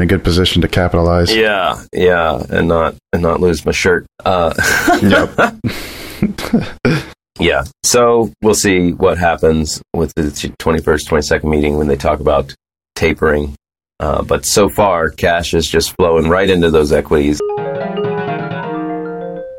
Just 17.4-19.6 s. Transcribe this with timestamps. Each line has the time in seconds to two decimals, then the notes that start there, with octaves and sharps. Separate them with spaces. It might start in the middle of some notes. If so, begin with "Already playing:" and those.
Already playing: G#4
17.49 G#5
17.57 D#3 F3
17.65 C#5
17.75 F#3
17.80 F3 G3 E5
17.97 G#4
18.04 E3 F#3
18.11 G#5
18.17 F#3
18.27 D#3 F3 F5
18.38 D3 E3
18.43 F6
18.51 E3 F#3
18.58 D#3 F3 A#5
18.74 D6
18.90 F5
19.05 F6
19.21 C5
19.36 C5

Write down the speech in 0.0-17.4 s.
a good position to capitalize. yeah, yeah, and not and not lose my shirt. Uh, Yep. yeah. So we'll see what happens with the 21st, 22nd meeting when they talk about tapering. Uh, but so far, cash is just flowing right into those equities.